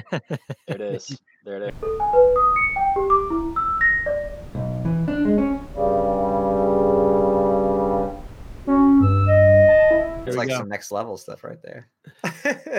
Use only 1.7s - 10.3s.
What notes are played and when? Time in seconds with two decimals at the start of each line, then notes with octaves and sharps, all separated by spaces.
1.83 A4
2.00 G#5
2.13 B4
2.36 D#6
2.56 C#7
2.76 G5
2.96 G4
3.10 D6
3.30 E4
3.56 E6
3.81 A#6
4.06 D5
4.55 B1
4.85 E3
5.08 D4
5.25 G#3
5.38 C#4
5.74 G2 C#3 G3
8.67 C#4 F#4
9.01 G2 E6
9.27 D#5
9.68 A5
9.91 E4